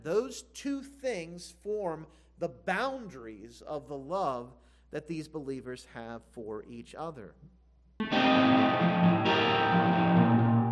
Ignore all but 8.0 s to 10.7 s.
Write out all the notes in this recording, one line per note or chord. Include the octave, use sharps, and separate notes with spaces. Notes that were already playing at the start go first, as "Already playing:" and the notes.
Already playing: A3
C4 D#4 G4
A2
A3
F3
A2
A2 G4 A#4
A2
F3
A2
A#2
A#2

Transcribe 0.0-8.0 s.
Those two things form the boundaries of the love that these believers have for each other.